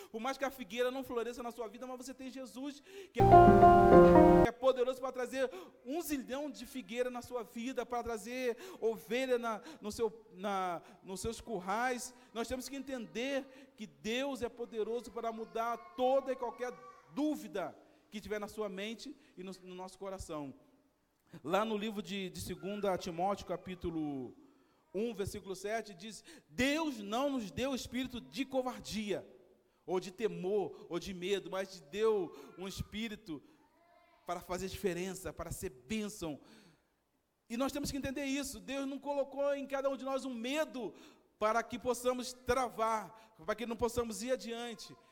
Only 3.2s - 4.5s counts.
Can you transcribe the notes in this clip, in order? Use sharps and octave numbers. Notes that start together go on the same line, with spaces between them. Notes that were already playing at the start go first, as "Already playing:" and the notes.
Already playing: A#1 G4 G5
F4 F5
G3
F4 F5
F3 F4 F5
D#4 D#5